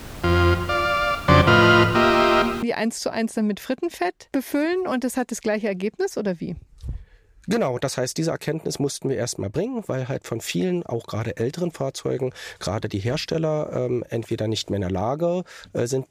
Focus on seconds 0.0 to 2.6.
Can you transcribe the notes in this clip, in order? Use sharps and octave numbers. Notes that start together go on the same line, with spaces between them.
F2 F4
D5 F5
F2 C#3 F#3 D4 C5 D5
A2 F3 F4 B4 D#5 F6
A#3 F4 G4 D#5 E5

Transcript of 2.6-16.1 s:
die eins zu eins dann mit Frittenfett befüllen und das hat das gleiche Ergebnis oder wie? Genau, das heißt, diese Erkenntnis mussten wir erstmal bringen, weil halt von vielen, auch gerade älteren Fahrzeugen, gerade die Hersteller ähm, entweder nicht mehr in der Lage äh, sind,